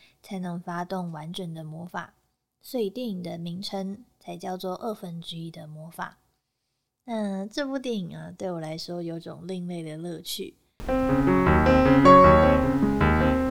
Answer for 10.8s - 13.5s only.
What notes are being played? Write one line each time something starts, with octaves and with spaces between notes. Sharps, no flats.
C4
C#3
F#3
D#2
C4
C#3
F#3 C#5 C#6
D#2
C4
C#3
G#3
D#2
C4